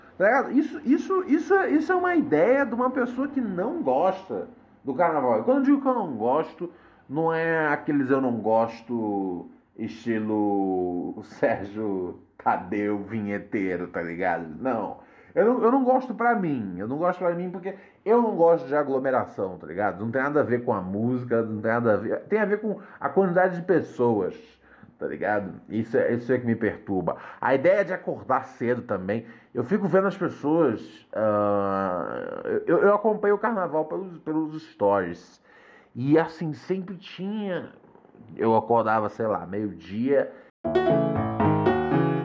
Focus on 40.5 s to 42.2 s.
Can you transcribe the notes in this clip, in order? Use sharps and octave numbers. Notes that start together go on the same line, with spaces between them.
D#2 E4
F#4
C#3 E3 A3 E4
A1
G#2 D#3
D#2 F#4
C#3 E3